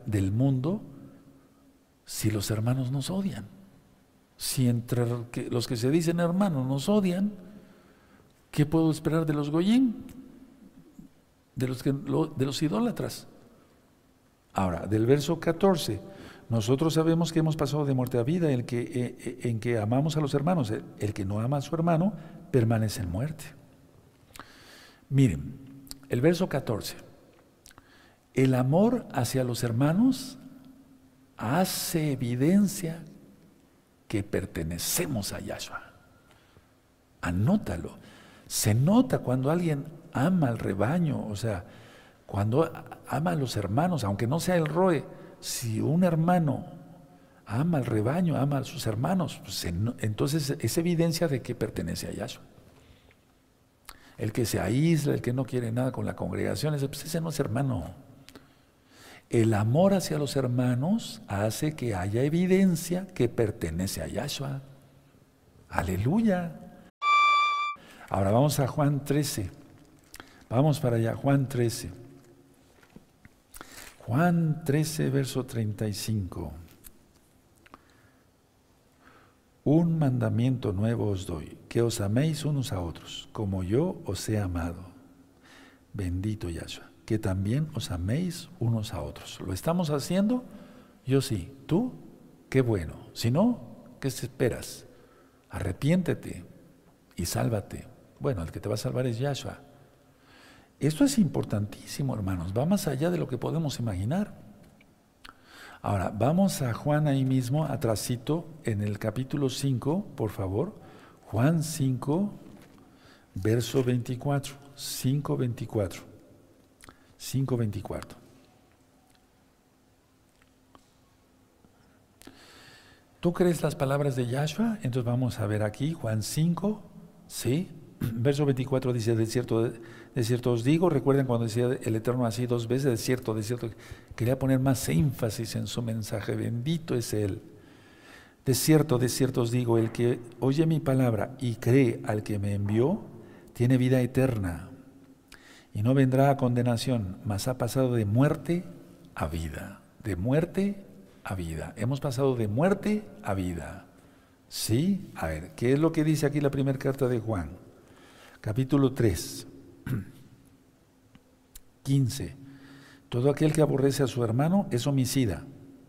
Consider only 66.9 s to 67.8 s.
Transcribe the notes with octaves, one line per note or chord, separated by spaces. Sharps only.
D6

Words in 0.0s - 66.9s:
del mundo si los hermanos nos odian? Si entre los que se dicen hermanos nos odian, ¿qué puedo esperar de los goyín? De los, que, de los idólatras. Ahora, del verso 14, nosotros sabemos que hemos pasado de muerte a vida el que, eh, eh, en que amamos a los hermanos. El, que no ama a su hermano permanece en muerte. Miren, el verso 14. El amor hacia los hermanos hace evidencia que pertenecemos a Yahshua. Anótalo. Se nota cuando alguien ama al rebaño, o sea, cuando ama a los hermanos, aunque no sea el roe, si un hermano ama al rebaño, ama a sus hermanos, pues entonces es evidencia de que pertenece a Yahshua. El que se aísla, el que no quiere nada con la congregación, pues ese no es hermano. El amor hacia los hermanos hace que haya evidencia que pertenece a Yahshua. Aleluya.